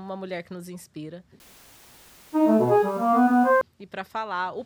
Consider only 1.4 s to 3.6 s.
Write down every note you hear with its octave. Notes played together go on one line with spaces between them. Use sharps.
D#4
A3
B2
G#4
G3
A#3
B3
B3
C5